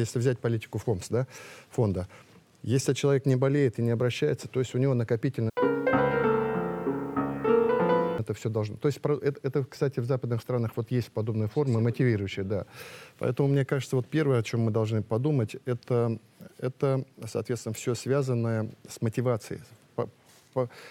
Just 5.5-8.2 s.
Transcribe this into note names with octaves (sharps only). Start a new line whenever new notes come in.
B4
C#3 A#4
C5
C#2
B4
A#4
A#3 A4
F3
C#3
C#2
A4
A#3 A#4
B4
F3
B4